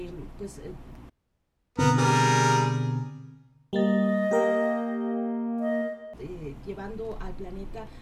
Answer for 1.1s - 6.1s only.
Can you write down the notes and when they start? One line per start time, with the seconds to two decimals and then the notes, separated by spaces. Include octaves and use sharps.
1.78 B2 D3 B3 C4 A#4
1.98 G3 G#4 A#4
3.73 G3 A#3 D#5 A6
4.31 A#3 G4 A#4 G5
5.60 D#5